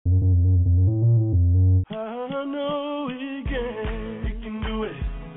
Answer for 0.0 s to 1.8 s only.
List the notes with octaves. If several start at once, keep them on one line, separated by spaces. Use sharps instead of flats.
F2
F#2
F#2
F2
F#2
F2
F2
F#2
A2
A#2
A2
F2
F#2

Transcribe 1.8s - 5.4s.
I know he can. He can do it.